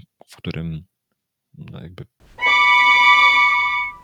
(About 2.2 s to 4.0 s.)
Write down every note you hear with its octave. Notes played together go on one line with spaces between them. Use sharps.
B5 D6 C#7